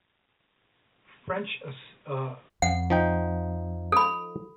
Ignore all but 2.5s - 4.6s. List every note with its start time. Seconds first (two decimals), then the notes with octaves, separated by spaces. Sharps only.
2.62 F2 F#5
2.90 F3 D#4 G5
3.92 A4 B5